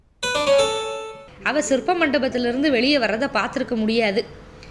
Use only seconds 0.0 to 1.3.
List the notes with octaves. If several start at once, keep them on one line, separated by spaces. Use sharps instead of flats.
B4
D4
C#4
A4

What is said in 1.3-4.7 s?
அவ சிற்ப மண்டபத்திலிருந்து வெளியே வர்றதை பார்த்துருக்க முடியாது.